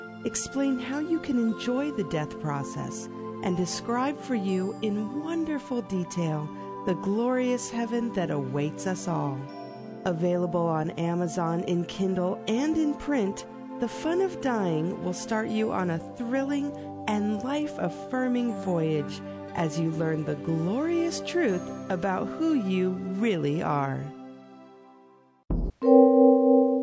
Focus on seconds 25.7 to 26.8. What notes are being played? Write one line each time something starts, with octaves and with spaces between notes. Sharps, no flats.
C4 A#4 B4 C#5 G5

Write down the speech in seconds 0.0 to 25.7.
explain how you can enjoy the death process, and describe for you in wonderful detail the glorious heaven that awaits us all. Available on Amazon in Kindle and in print, The Fun of Dying will start you on a thrilling and life affirming voyage as you learn the glorious truth about who you really are.